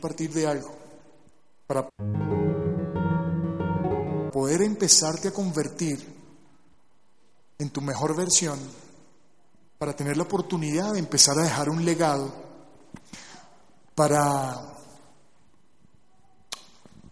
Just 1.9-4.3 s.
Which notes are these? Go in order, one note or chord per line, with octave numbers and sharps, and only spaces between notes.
G#2
D#3
A#4
F#2 G#4
E3
F#2
E3
F#2 A#4
E3
F#2
E3
F#2 A#4
D#3
F#4
F#2 G#4
D#3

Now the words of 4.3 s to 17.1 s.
poder empezarte a convertir en tu mejor versión, para tener la oportunidad de empezar a dejar un legado, para